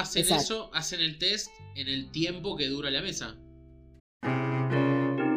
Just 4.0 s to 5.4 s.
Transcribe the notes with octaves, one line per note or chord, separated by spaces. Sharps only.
C3 C#4 E4 G#4
C#3 F4 A#4 D5
C4 D#4 G4 A#4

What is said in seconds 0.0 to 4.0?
Hacen Exacto. eso, hacen el test en el tiempo que dura la mesa.